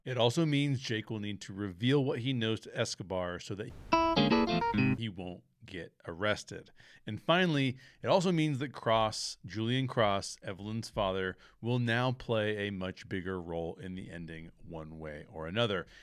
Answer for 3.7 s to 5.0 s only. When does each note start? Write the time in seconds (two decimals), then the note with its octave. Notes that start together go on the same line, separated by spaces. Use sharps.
3.93 E4
4.17 D3 G#3 A#3 C#4
4.31 A#3 E4 G#4 A4 B4 D5
4.47 E2 F3 A3 F4
4.61 A#4
4.74 G#2 C3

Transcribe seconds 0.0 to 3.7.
It also means Jake will need to reveal what he knows to Escobar so that